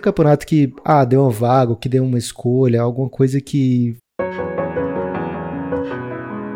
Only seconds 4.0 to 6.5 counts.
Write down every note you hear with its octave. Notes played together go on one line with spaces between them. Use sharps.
F#3 C#5
E2 B4
E2 C#5
C#3 B4
F#3 A#4
E2
E2
C#3
C#4 B4
B2
E4
G#3